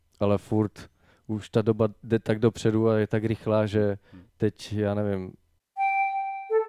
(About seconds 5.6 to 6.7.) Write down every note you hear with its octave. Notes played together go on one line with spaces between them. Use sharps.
G5
A4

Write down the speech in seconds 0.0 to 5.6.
ale furt už ta doba jde tak dopředu a je tak rychlá, že Mhm. teď, já nevím,